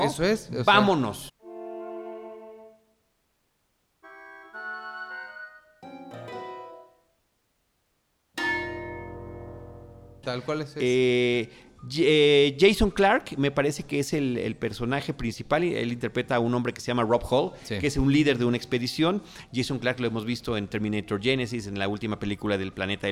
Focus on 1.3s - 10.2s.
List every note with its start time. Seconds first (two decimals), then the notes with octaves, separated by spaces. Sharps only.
1.44 A3 F4
4.03 E4 G4 C#6
4.54 A3 F#4 A4 F#6
5.10 C5 F#5 A#5
5.27 D#5
5.83 F3 C4 C#4 G5
6.11 A#2 F3 C5 D#5
6.28 E4 F#4 B4
8.38 F1 A#2 D#4 F4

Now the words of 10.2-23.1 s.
tal cual es eso. Eh, eh, Jason Clark me parece que es el, el personaje principal. Él interpreta a un hombre que se llama Rob Hall, Sí. que es un líder de una expedición. Jason Clark lo hemos visto en Terminator Genesis, en la última película del planeta de